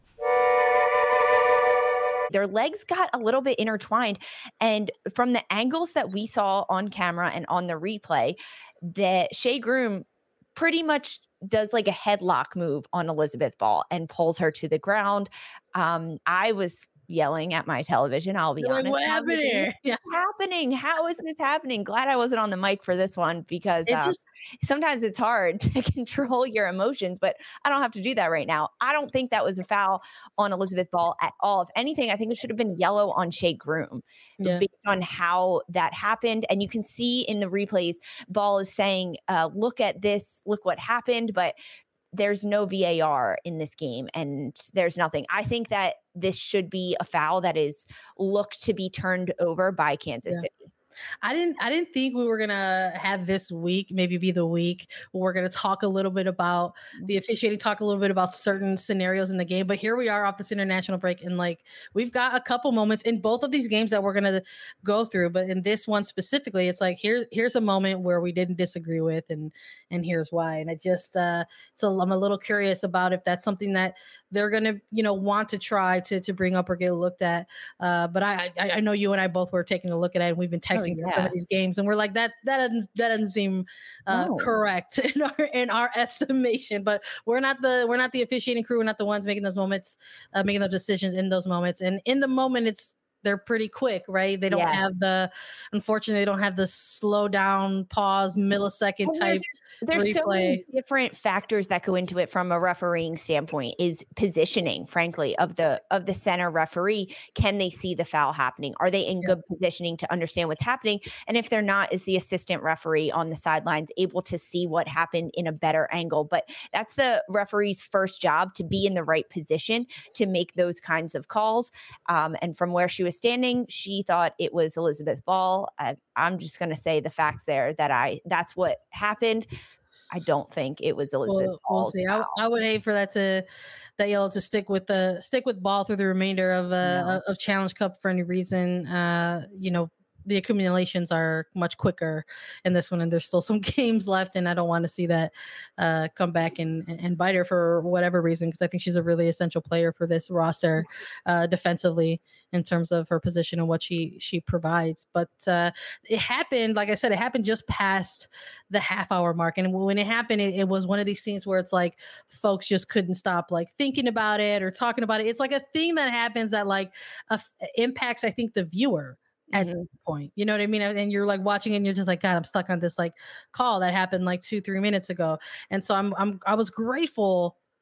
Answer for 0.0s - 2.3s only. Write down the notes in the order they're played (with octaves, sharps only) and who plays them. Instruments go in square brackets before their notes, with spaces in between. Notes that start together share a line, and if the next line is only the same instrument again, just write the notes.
[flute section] A#4 B4 D5 F#5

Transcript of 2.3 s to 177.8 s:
Their legs got a little bit intertwined. And from the angles that we saw on camera and on the replay, that Shea Groom pretty much does like a headlock move on Elizabeth Ball and pulls her to the ground. Um, I was yelling at my television. I'll be You're honest. Like, what happened here? Yeah. happening? How is this happening? Glad I wasn't on the mic for this one because it's uh, just sometimes it's hard to control your emotions, but I don't have to do that right now. I don't think that was a foul on Elizabeth Ball at all. If anything, I think it should have been yellow on Shea Groom yeah. based on how that happened. And you can see in the replays, Ball is saying, uh, look at this, look what happened. But there's no VAR in this game and there's nothing. I think that this should be a foul that is looked to be turned over by Kansas yeah. City. I didn't I didn't think we were gonna have this week maybe be the week where we're gonna talk a little bit about the officiating, talk a little bit about certain scenarios in the game. But here we are off this international break, and like we've got a couple moments in both of these games that we're gonna go through. But in this one specifically, it's like here's here's a moment where we didn't disagree with, and and here's why. And I just uh so I'm a little curious about if that's something that they're gonna you know want to try to to bring up or get looked at. Uh, but I, I I know you and I both were taking a look at it, and we've been texting yeah. some of these games, and we're like that that doesn't that doesn't seem uh, no. correct in our in our estimation. But we're not the we're not the officiating crew. We're not the ones making those moments, uh, making those decisions in those moments. And in the moment, it's they're pretty quick, right? They don't yes. have the unfortunately they don't have the slow down, pause, millisecond type. There's, there's so many different factors that go into it from a refereeing standpoint. Is positioning, frankly, of the of the center referee. Can they see the foul happening? Are they in yeah. good positioning to understand what's happening? And if they're not, is the assistant referee on the sidelines able to see what happened in a better angle? But that's the referee's first job to be in the right position to make those kinds of calls. Um, and from where she was standing, she thought it was Elizabeth Ball. I, I'm just going to say the facts there that I that's what happened. I don't think it was Elizabeth. We'll, we'll see. I, I, would hate for that to that yellow to stick with the stick with ball through the remainder of uh, of Challenge Cup for any reason. Uh, you know, the accumulations are much quicker in this one, and there's still some games left, and I don't want to see that uh, come back and, and bite her for whatever reason because I think she's a really essential player for this roster uh, defensively in terms of her position and what she she provides. But uh, it happened, like I said, it happened just past the half hour mark, and when it happened, it, it was one of these things where it's like folks just couldn't stop like thinking about it or talking about it. It's like a thing that happens that like impacts, I think, the viewer at mm-hmm. point. You know what I mean? And you're like watching and you're just like, God, I'm stuck on this like call that happened like two, three minutes ago. And so I'm I'm I was grateful